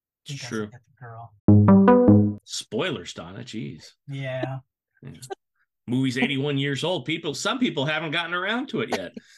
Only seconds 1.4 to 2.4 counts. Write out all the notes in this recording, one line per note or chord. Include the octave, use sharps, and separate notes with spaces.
G#2
G3
B3
G#2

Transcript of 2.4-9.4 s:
Spoilers, Donna. Jeez. Yeah. Yeah. Movie's 81 years old. People, some people haven't gotten around to it yet.